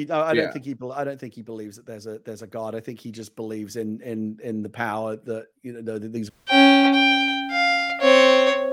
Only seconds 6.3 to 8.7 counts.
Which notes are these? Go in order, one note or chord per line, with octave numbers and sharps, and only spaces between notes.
C#4 G5
G5
F5
C4 C#5